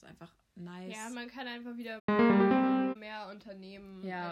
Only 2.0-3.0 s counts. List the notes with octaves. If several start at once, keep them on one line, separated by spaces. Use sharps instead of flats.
G#3
A#3
G3
G4
C4